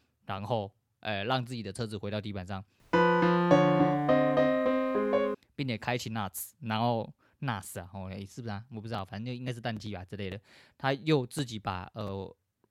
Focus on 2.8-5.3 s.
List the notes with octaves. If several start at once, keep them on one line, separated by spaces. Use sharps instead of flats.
F3 B4
F3
D3 C#5
D3
C4 D#5
C4 D#5
C4
G#3
C#5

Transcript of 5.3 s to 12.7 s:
并且开启 nuts，然后。那是啊，哦，是不是啊？我不知道，反正就应该是氮气吧之类的。他又自己把呃